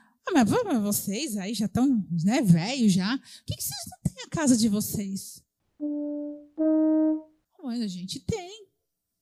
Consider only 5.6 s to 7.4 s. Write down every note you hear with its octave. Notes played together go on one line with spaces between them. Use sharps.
D4
D#4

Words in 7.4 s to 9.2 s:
Mas a gente tem.